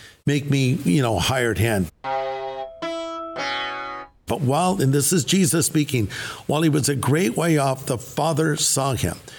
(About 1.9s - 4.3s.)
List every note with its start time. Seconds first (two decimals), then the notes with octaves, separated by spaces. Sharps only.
2.04 C3
2.82 E4
3.36 B2 C#4